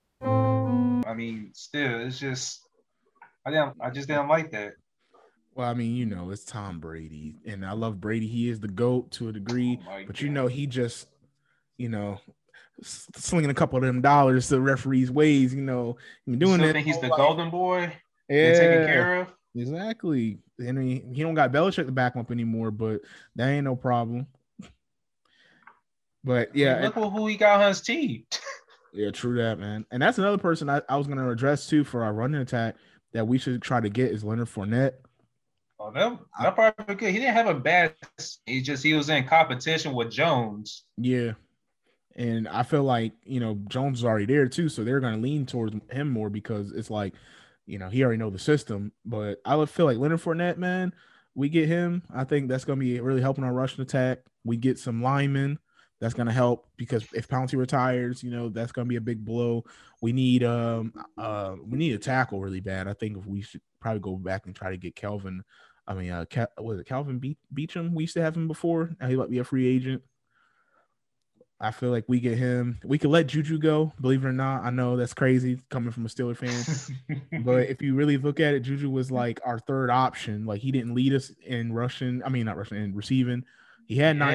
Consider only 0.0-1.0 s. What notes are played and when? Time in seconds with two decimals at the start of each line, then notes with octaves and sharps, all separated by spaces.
0.22 A2 C4
0.64 B3